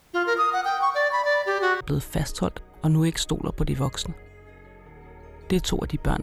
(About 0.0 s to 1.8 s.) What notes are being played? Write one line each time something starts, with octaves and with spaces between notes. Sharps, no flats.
F4
A#4
D#6
F#5
G5
C#6
D5
B5
D5
G4
F#4